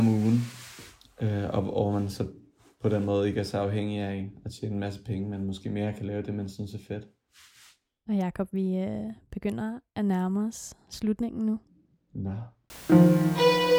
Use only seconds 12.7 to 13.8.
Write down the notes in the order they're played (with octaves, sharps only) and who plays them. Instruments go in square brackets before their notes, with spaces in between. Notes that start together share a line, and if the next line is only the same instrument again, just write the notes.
[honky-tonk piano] D#3 F3
[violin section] B4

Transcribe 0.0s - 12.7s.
om ugen, øh, og hvor man så på den måde ikke er så afhængig af at tjene en masse penge, men måske mere kan lave det, man synes er fedt. Og Jakob, vi øh, begynder at nærme os slutningen nu. Nå,